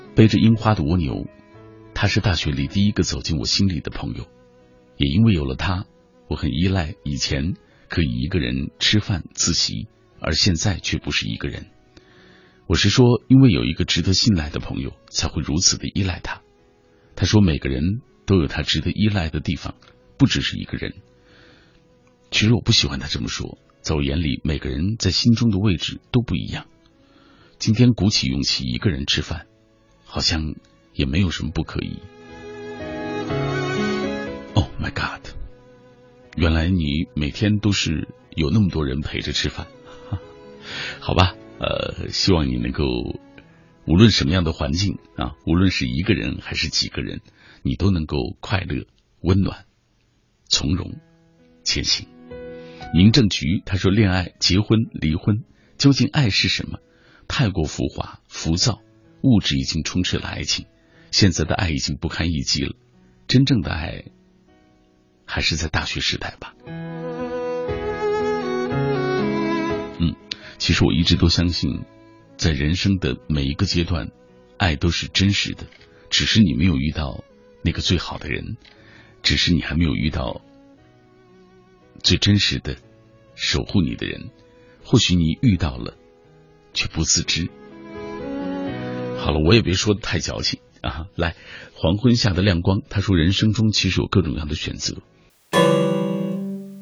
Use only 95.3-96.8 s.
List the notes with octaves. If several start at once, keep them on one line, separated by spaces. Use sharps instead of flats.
D3 E3 F3 G3 B4 C#5